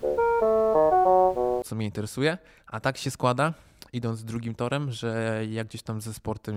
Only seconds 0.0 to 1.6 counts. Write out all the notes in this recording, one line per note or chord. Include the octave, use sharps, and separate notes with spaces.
D2
A#4
A3
D#3
F#4
F#3
B2